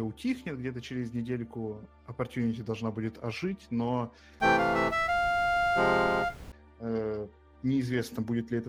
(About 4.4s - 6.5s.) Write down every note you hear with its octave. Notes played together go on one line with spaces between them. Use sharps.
C3 E3 A3 G5
F5
E5
E5
F5
C3 F3 G#3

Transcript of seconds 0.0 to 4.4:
утихнет, где-то через недельку Opportunity должна будет ожить, но